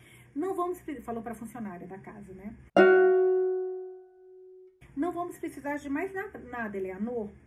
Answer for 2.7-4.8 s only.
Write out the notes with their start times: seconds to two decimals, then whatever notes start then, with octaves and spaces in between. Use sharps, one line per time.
2.77 F#4 F5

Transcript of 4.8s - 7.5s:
Não vamos precisar de mais nada, nada Eleanor.